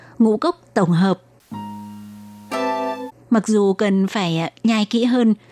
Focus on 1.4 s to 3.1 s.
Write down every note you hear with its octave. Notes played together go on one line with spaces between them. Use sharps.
G#2 A#5
C4 G4 B4 E5 A5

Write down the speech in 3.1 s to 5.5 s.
mặc dù cần phải nhai kỹ hơn